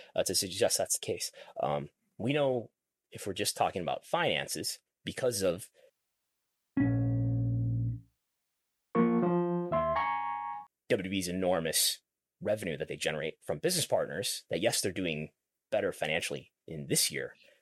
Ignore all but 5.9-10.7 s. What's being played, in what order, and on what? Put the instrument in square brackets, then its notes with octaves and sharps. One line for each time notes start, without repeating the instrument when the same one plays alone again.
[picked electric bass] A#1 C#4
[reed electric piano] F3 A#3 F4 A#4 C#6
F3 C5
D#2 E5 C6
G#5 A#5 C#6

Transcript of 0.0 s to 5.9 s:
uh, to suggest that's the case. Um, we know if we're just talking about finances, because of